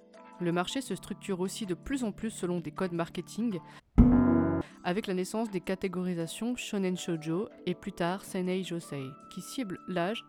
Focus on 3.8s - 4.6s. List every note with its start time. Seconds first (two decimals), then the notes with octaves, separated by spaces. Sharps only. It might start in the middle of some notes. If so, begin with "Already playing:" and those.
3.98 F#1 B3
4.12 F#2
4.26 E3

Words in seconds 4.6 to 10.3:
avec la naissance des catégorisations Shonen Shoujo et plus tard Senei Josei, qui ciblent l'âge